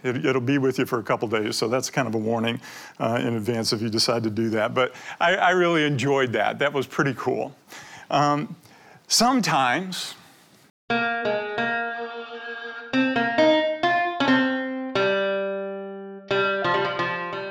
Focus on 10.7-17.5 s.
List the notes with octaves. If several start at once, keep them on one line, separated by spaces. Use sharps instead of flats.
A#3
G#3
A#3
C4
A#3
D#4
F4
C#4
C4
G3
G3
F3
G3
F3
F3
G3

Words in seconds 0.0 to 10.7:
It, will be with you for a couple days, so that's kind of a warning uh, in advance if you decide to do that. But I, I really enjoyed that. That was pretty cool. Um, sometimes